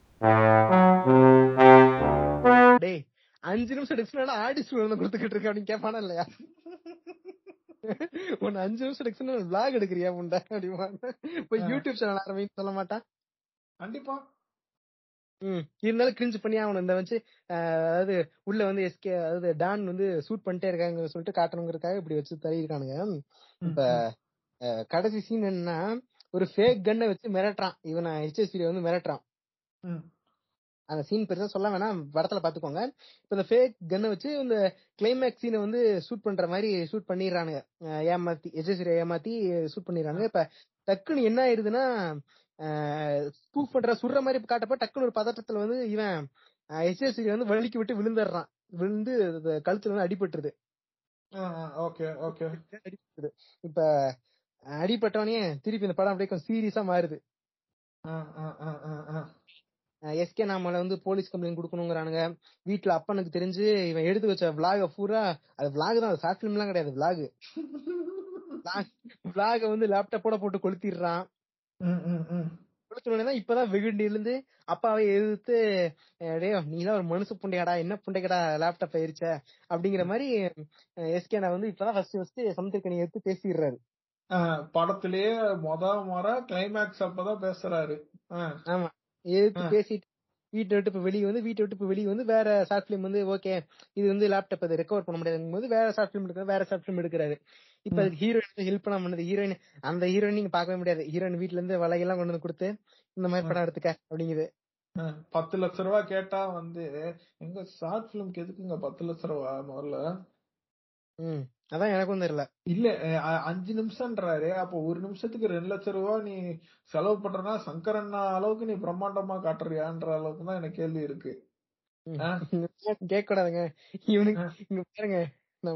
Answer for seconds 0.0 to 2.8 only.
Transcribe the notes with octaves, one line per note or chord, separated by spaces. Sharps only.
A2
F#3
C3
C3
D2
B3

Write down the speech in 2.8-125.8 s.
டேய் அஞ்சு நிமிஷம் டிஸ்பிளே ஆடிஸ் வந்து கொடுத்துக்கிட்டு இருக்க அப்படின்னு கேட்பானா இல்லையா? உன்னை அஞ்சு நிமிஷம் டிஸ்பிளே விளாக் எடுக்கிறியா முண்டா அப்படிமா போய். யூடியூப் சேனல் ஆரம்பின்னு சொல்ல மாட்டான் கண்டிப்பா. ம். இருந்தாலும் கிரிஞ்சு பண்ணி ஆகணும் இந்த வச்சு அதாவது உள்ள வந்து எஸ்கே அதாவது டான் வந்து ஷூட் பண்ணிட்டே இருக்காங்க சொல்லிட்டு காட்டணுங்கிறதுக்காக இப்படி வச்சு தள்ளியிருக்கானுங்க. இப்ப கடைசி சீன் என்னன்னா ஒரு ஃபேக் கன்னை வச்சு மிரட்டுறான். இவனை ஹெச்எஸ்பி வந்து மிரட்டுறான். அந்த சீன் பெருசா சொல்ல வேணாம். படத்துல பாத்துக்கோங்க. இப்ப இந்த ஃபேக் கன்னை வச்சு இந்த கிளைமேக்ஸ் சீனை வந்து ஷூட் பண்ற மாதிரி ஷூட் பண்ணிடுறானுங்க. ஏமாத்தி எஜசிரி ஏமாத்தி ஷூட் பண்ணிடுறாங்க இப்ப டக்குன்னு என்ன ஆயிருதுன்னா ஸ்கூப் பண்ற சுடுற மாதிரி காட்டப்ப டக்குன்னு ஒரு பதட்டத்துல வந்து இவன் எஸ்எஸ்சி வந்து வலிக்கு விட்டு விழுந்துடுறான். விழுந்து கழுத்துல வந்து அடிபட்டுருது. Okay okay. அடிபட்டுருது. இப்ப அடிபட்டவனே திருப்பி இந்த படம் அப்படியே கொஞ்சம் சீரியஸா மாறுது. எஸ்கே நாமல வந்து போலீஸ் கம்ப்ளைண்ட் கொடுக்கணுங்கிறானுங்க. வீட்டுல அப்பனுக்கு தெரிஞ்சு இவன் எடுத்து வச்ச விளாக பூரா அது விளாக் தான் ஷார்ட் பிலிம் எல்லாம் கிடையாது விளாக் விளாக வந்து லேப்டாப்போட போட்டு கொளுத்திடுறான். தான் இப்பதான் வெகுண்டி இருந்து அப்பாவை எதிர்த்து டேய் நீ எல்லாம் ஒரு மனுஷ புண்டையாடா என்ன புண்டைக்கடா லேப்டாப் ஆயிருச்ச அப்படிங்கிற மாதிரி எஸ்கே நான் வந்து இப்பதான் ஃபர்ஸ்ட் ஃபர்ஸ்ட் சமுத்திரக்கணி எடுத்து பேசிடுறாரு. படத்திலேயே மொத முறை கிளைமேக்ஸ் அப்பதான் பேசுறாரு. ஆமா. எதிர்த்து. பேசிட்டு வீட்டை விட்டு இப்ப வெளியே வந்து வீட்டை விட்டு இப்ப வெளியே வந்து வேற ஷார்ட் பிலிம் வந்து ஓகே இது வந்து லேப்டாப் அதை ரெக்கவர் பண்ண முடியாதுங்கும் போது வேற ஷார்ட் பிலிம் எடுக்கிறாரு வேற ஷார்ட் பிலிம் எடுக்கிறாரு. இப்ப அதுக்கு ஹீரோயின் ஹெல்ப் பண்ண பண்ணது ஹீரோயின் அந்த ஹீரோயின் நீங்க பார்க்கவே முடியாது. ஹீரோயின் வீட்ல இருந்து வலையெல்லாம் கொண்டு வந்து கொடுத்து இந்த மாதிரி படம் எடுத்துக்க அப்படிங்குது. பத்து லட்ச ரூபா கேட்டா வந்து எங்க ஷார்ட் பிலிம்க்கு எதுக்குங்க பத்து லட்ச ரூபா முதல்ல? அதான் எனக்கும் தெரியல. இல்ல அஞ்சு நிமிஷம்ன்றாரு. அப்போ ஒரு நிமிஷத்துக்கு ரெண்டு லட்சம் ரூபா நீ செலவு பண்றனா சங்கரண்ணா அளவுக்கு நீ பிரம்மாண்டமா காட்டுறியான்ற அளவுக்கு தான் எனக்கு கேள்வி இருக்கு. கேட்க கூடாதுங்க இவனுக்கு இங்க பாருங்க நான்